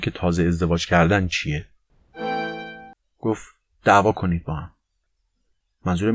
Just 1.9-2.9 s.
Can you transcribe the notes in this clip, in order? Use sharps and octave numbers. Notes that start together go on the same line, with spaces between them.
E3 A3 C4 G5